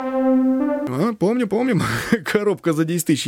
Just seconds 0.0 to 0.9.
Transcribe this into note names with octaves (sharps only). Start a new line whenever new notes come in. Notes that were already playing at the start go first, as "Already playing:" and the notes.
Already playing: C4
D4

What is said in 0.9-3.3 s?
А? Помню, помним. Коробка за 10 тысяч.